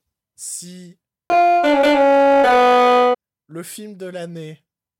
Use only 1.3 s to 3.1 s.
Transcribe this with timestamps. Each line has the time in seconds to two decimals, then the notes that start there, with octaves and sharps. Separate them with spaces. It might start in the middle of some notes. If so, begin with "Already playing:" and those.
Already playing: F4
1.63 D4
1.73 C#4
1.83 D4
1.94 C#4
2.44 B3